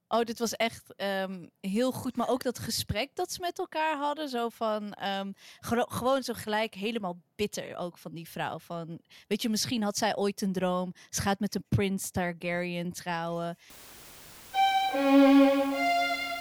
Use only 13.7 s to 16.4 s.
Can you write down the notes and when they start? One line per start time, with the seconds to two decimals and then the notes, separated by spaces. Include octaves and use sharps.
14.53 G5
14.93 C#4
15.72 F5